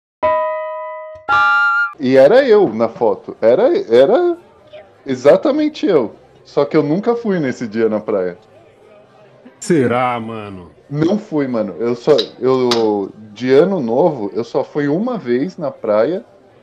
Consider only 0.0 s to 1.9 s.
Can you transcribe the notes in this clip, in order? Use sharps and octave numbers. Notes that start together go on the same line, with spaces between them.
D#5 B5
G#5 D6 F6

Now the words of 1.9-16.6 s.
E era eu na foto. Era, era exatamente eu. Só que eu nunca fui nesse dia na praia. Será, mano? Não fui, mano. Eu só. Eu. De ano novo, eu só fui uma vez na praia.